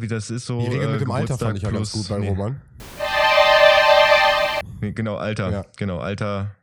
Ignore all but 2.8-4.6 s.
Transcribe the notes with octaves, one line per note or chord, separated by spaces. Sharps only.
D5 D#5 G5 A5 C6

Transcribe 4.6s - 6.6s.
Nee, genau, Alter. Ja. Genau, Alter.